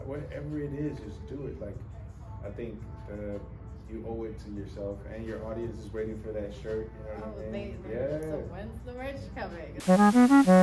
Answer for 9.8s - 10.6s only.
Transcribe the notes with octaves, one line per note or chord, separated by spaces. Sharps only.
F#3
G#3
B3
C#4
F#3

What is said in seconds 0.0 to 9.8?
Whatever it is, just do it. Like I think uh, you owe it to yourself and your audience is waiting for that shirt. You know what oh, I mean? They, yeah. So when's the merch coming?